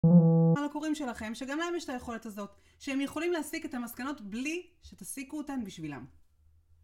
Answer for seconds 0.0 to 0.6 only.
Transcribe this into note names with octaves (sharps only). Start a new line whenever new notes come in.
E3
F3
E3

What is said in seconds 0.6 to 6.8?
על הקוראים שלכם, שגם להם יש את היכולת הזאת, שהם יכולים להסיק את המסקנות בלי שתסיקו אותן בשבילם.